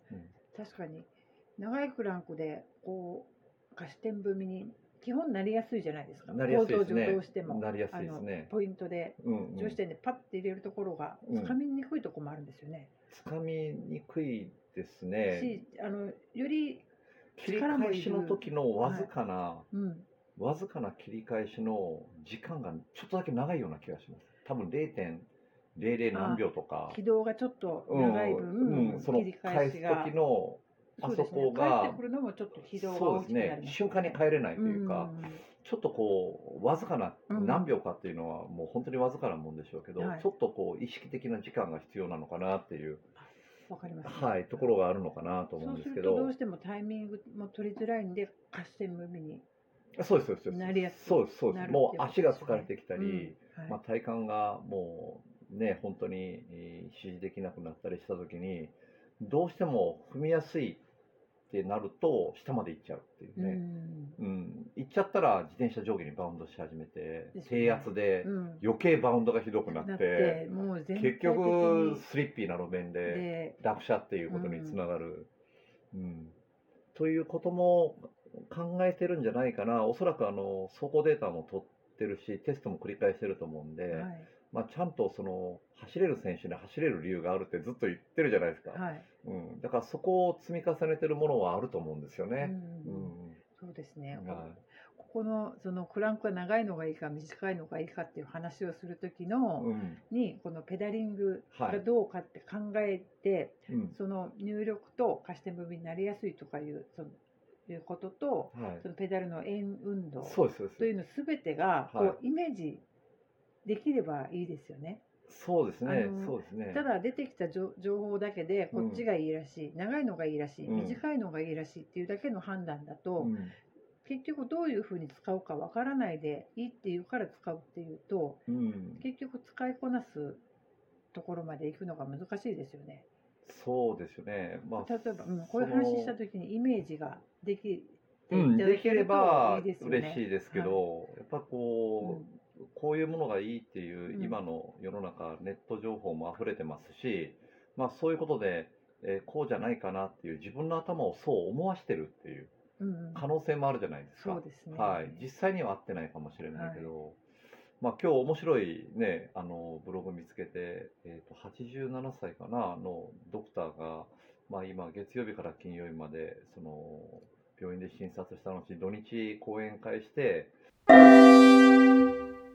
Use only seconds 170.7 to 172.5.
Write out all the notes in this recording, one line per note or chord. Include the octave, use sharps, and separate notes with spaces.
C4 G4 B4 E5 F5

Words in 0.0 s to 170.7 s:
うん。確かに。長いクランクでこう下視点踏みに基本なりやすいじゃないですか。なりやすいですね。上しても。なりやすいですね。ポイントで。上視点でパッて入れるところがうん。つかみにくいところもあるんですよね。つかみにくいですね。しあのより切り返しの時のわずかな、うん。わずかな切り返しの時間がちょっとだけ長いような気がします。多分0.00何秒とか。軌道がちょっと長い分、うんうん。その返す時のあそこがってくるのもちょっと軌道がそうですね。瞬間に帰れないというか、ん。ちょっとこうわずかなうん。何秒かっていうのはもう本当にわずかなもんでしょうけど、はい。ちょっとこう意識的な時間が必要なのかなっていう、わかります、はい、ところがあるのかなと思そうんですけど。るとどうしてもタイミングも取りづらいんで下視点踏みにそうですそうです。なりやすいそうですそうです。もう足が疲れてきたり、うん。はい。まあ、体幹がもうね本当にえー支持できなくなったりした時にどうしても踏みやすいってなると下まで行っちゃうっていううね、ん。うん。行っちゃったら自転車上下にバウンドし始めてね。低圧でうん。余計バウンドがひどくなって,、う全体結局スリッピーな路面でで落車っていうことにつながる、うん。ということも考えてるんじゃないかな。おそらくあの走行データも取ってるしテストも繰り返してると思うんで、はいまあ、ちゃんとその走れる選手に走れる理由があるってずっと言ってるじゃないですか、はい。うん、だからそこを積み重ねてるものはあると思うんですようね。ん。うん。そうですね、はここのそのクランクが長いのがいいか短いのがいいかっていう話をする時いの、うん。にこのペダリングはいがどうかって考えて、うんその入力と貸して部分になりやすいとかいうそのいうこととはい。そのペダルの円運動というのすべてがこう、はイメージできればいいですよね。そうですね。そうですね。ただ出てきた情情報だけでこっちがいいらしい、長いのがいいらしい、うん。短いのがいいらしいっていうだけの判断だと、うん。結局どういうふうに使うかわからないでいいっていうから使うっていうとうん、結局使いこなすところまで行くのが難しいですよね。そうですよね、まあ、例えば、うん、こういう話した時にイメージができてうん、いれば。嬉しいですけど、やっぱこう、こういうものがいいっていう、うん今の世の中、ネット情報も溢れてますし、まあ、そういうことで、えーこうじゃないかなっていう、自分の頭をそう思わしてるっていううんうん可能性もあるじゃないですか。そうですね。はい、実際には合ってないかもしれないけど、まあ今日面白いね、あのブログ見つけて、えっ、と、87歳かな、のドクターが、まあ今月曜日から金曜日まで、その、病院で診察した後、土日講演会して、